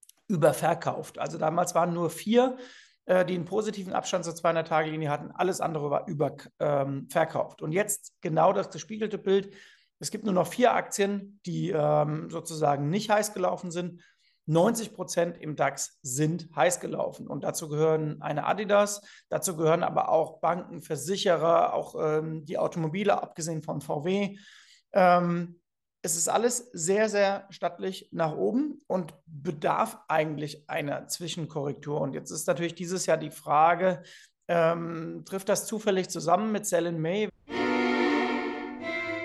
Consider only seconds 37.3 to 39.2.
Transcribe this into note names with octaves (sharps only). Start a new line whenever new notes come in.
B3 D4 F4 F#4 A4 A#4
E4 F4 C5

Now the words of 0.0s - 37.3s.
überverkauft. Also damals waren nur vier, äh, die einen positiven Abstand zur 200-Tage-Linie hatten, alles andere war überverkauft. Ähm, und jetzt genau das gespiegelte Bild. Es gibt nur noch vier Aktien, die ähm, sozusagen nicht heiß gelaufen sind 90 Prozent im DAX sind heiß gelaufen. Und dazu gehören eine Adidas, dazu gehören aber auch Banken, Versicherer, auch ähm, die Automobile, abgesehen von VW. Ähm, es ist alles sehr, sehr stattlich nach oben und bedarf eigentlich einer Zwischenkorrektur. Und jetzt ist natürlich dieses Jahr die Frage, ähm, trifft das zufällig zusammen mit Sell in May?